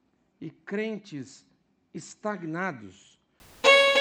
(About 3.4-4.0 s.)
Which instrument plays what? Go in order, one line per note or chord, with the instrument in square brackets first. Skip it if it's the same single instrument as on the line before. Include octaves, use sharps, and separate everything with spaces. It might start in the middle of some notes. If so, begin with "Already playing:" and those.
[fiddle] C#5